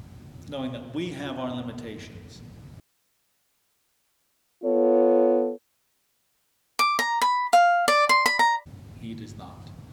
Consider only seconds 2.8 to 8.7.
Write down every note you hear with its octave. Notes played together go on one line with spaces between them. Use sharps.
B3 F4 A4 C#5
D6
A#5
B5
F5
D5
C6
B5
A#5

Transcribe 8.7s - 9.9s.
He does not.